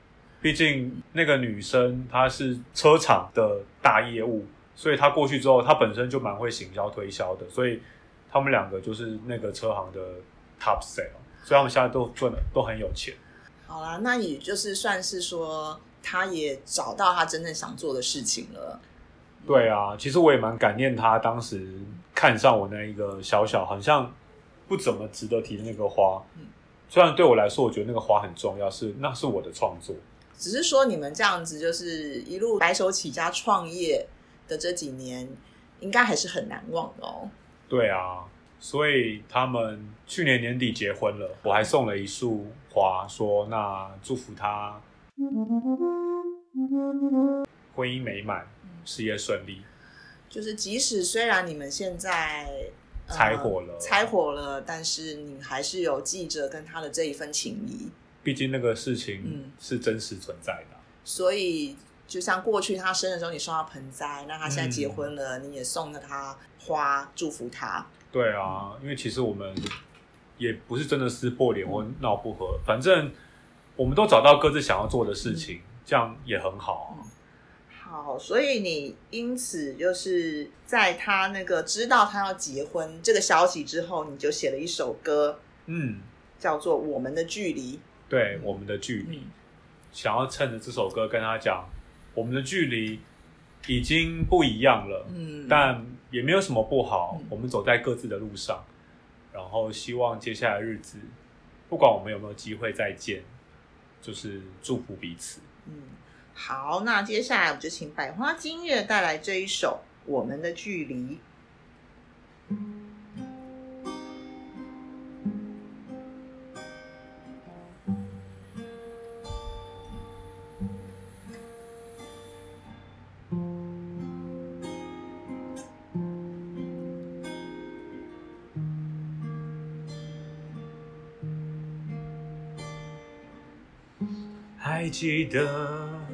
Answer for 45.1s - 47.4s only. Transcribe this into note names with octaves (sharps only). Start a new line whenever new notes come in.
C#4
A3
A#3
C4
F4
C4
C#4
C#4
C4
C#4